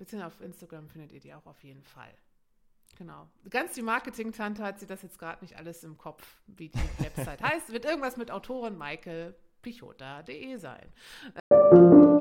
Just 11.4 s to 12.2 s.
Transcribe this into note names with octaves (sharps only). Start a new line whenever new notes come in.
D5
F3
D4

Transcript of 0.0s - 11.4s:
Beziehungsweise auf Instagram findet ihr die auch auf jeden Fall. Genau. Ganz die Marketing-Tante hat sie das jetzt gerade nicht alles im Kopf, wie die Website heißt. Wird irgendwas mit Autorin Maike pichota.de sein.